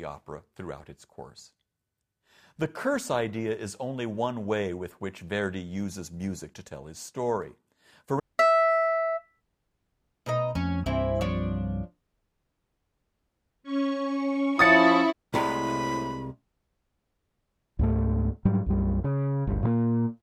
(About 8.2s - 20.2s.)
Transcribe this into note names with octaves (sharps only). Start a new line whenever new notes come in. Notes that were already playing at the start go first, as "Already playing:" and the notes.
E5
B2 D#4 D#5
F2 C#4
C2 G2 C3 E3 C4 E4
F3 D4 C#5
C#4 C#6
F3 E4 D#6 A6 C#7
C2 A2 C3 G#3 B5
C#2 G#2 A3
G#2 F#3 G3
B1 F#2 G3
C#3
G1 D2
A#2 F3 A#3